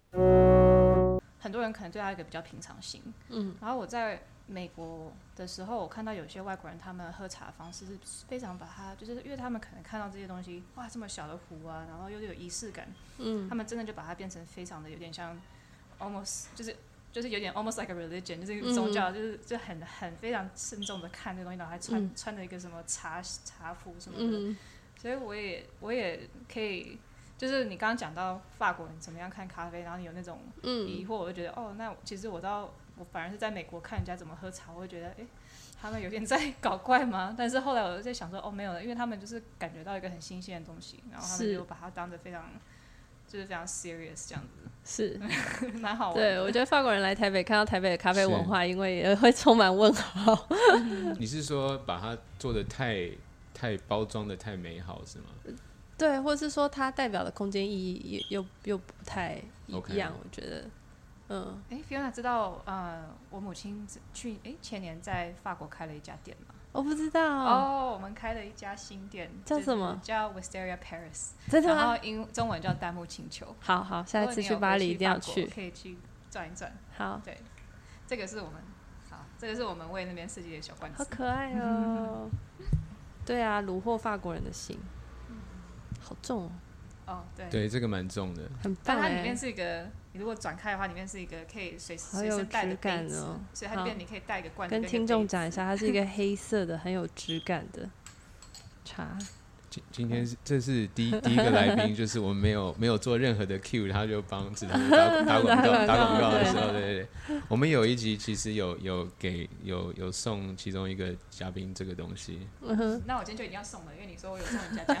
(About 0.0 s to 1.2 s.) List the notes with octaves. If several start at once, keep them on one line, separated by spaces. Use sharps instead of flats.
B1 F#3